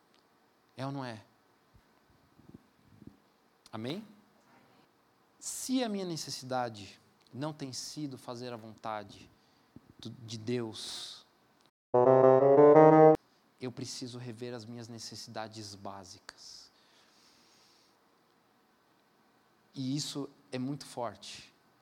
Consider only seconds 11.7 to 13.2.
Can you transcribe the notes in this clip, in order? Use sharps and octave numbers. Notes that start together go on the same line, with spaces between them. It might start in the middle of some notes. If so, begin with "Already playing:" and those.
B2
C3
C3
C#3
D3
D#3
D#3